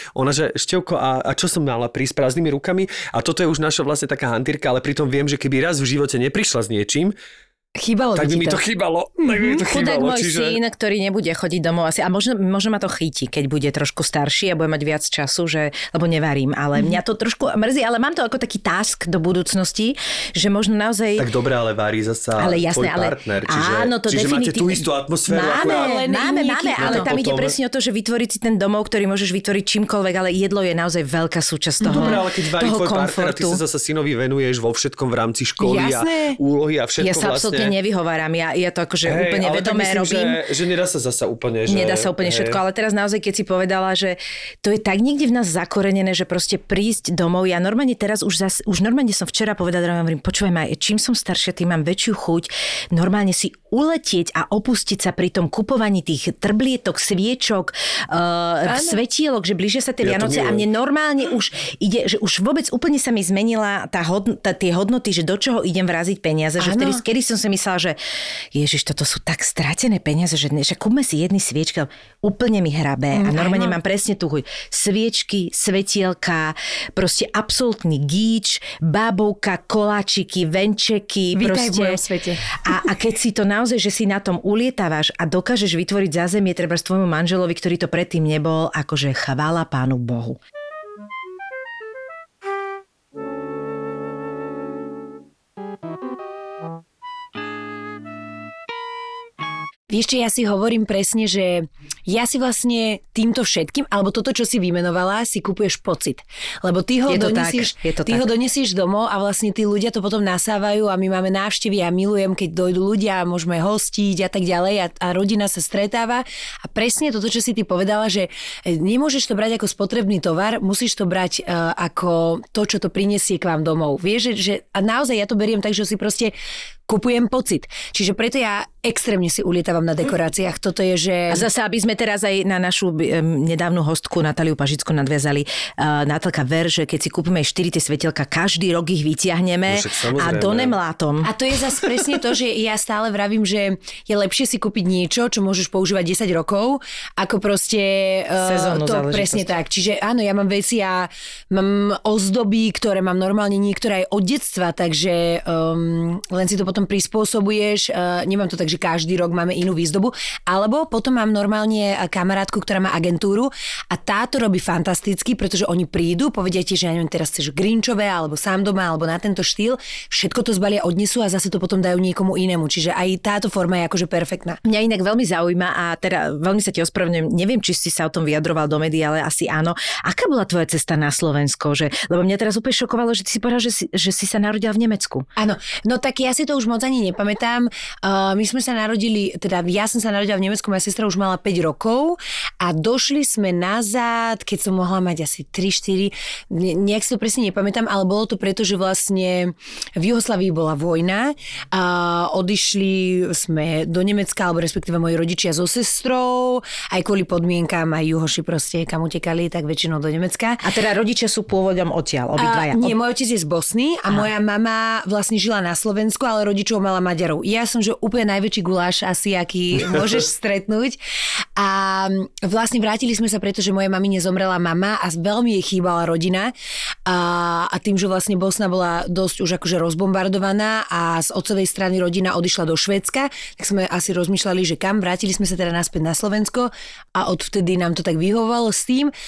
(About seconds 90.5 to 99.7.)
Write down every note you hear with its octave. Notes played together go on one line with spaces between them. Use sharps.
D5
D#5
G#4
G#3
C6
F#4
G5
C5
A#5
A4
C5
E5
G4
D2 C#4 A4
G3 G#4
E3 D#4 E4 F#4
B3 C4 G4
G4 D#5
E3
B5
A2 D4 G#4
E5
A#4 B5
D2 D#3 G#5 C#6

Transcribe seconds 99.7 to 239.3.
Vieš čo, ja si hovorím presne, že ja si vlastne týmto všetkým, alebo toto, čo si vymenovala, si kupuješ pocit. Lebo ty ho, Je to tak, donesieš, je to ty tak. ho donesieš domov a vlastne tí ľudia to potom nasávajú a my máme návštevy a milujem, keď dojdú ľudia a môžeme hostiť a tak ďalej a, a rodina sa stretáva. A presne toto, čo si ty povedala, že e, nemôžeš to brať ako spotrebný tovar, musíš to brať uh, ako to, čo to prinesie k vám domov. Vieš, že, že a naozaj ja to beriem tak, že si proste kupujem pocit. Čiže preto ja extrémne si ulietávam na dekoráciách. Toto je, že... A zase, aby sme teraz aj na našu nedávnu hostku Natáliu Pažicku nadviazali, uh, Natálka ver, že keď si kúpime 4 tie svetelka, každý rok ich vyťahneme No a donem látom. A to je zase presne to, že ja stále vravím, že je lepšie si kúpiť niečo, čo môžeš používať 10 rokov, ako proste uh, Sezónnu to záležitosť. presne tak. Čiže áno, ja mám veci a mám ozdoby, ktoré mám normálne niektoré aj od detstva, takže um, len si to potom prispôsobuješ. Uh, nemám to tak, že každý rok máme inú výzdobu. Alebo potom mám normálne eh, kamarátku, ktorá má agentúru a táto robí fantasticky, pretože oni prídu, povedia ti, že ja neviem, teraz chceš grinčové, alebo sám doma, alebo na tento štýl, všetko to zbalia, odnesú a zase to potom dajú niekomu inému. Čiže aj táto forma je akože perfektná. Mňa inak veľmi zaujíma a teda veľmi sa ti ospravedlňujem, neviem, či si sa o tom vyjadroval do médií, ale asi áno. Aká bola tvoja cesta na Slovensko? Že, lebo mňa teraz úplne šokovalo, že ty si povedal, že si, že si sa narodila v Nemecku. Áno, no tak ja si to už moc ani nepamätám. Uh, my sme sa narodili, teda ja som sa narodila v Nemecku, moja sestra už mala 5 rokov a došli sme nazad, keď som mohla mať asi 3-4, ne, nejak si to presne nepamätám, ale bolo to preto, že vlastne v Jugoslavii bola vojna a odišli sme do Nemecka, alebo respektíve moji rodičia so sestrou, aj kvôli podmienkám, aj juhoši proste, kam utekali, tak väčšinou do Nemecka. A teda rodičia sú pôvodom odtiaľ, obidvaja. A, nie, môj otec je z Bosny a Aha. moja mama vlastne žila na Slovensku, ale rodičov mala Maďarov. Ja som, že úplne najväčší guláš asi, aký môžeš stretnúť. A vlastne vrátili sme sa, pretože moja mamine zomrela mama a veľmi jej chýbala rodina. A, a tým, že vlastne Bosna bola dosť už akože rozbombardovaná a z otcovej strany rodina odišla do Švédska, tak sme asi rozmýšľali, že kam. Vrátili sme sa teda naspäť na Slovensko a odvtedy nám to tak vyhovovalo s tým,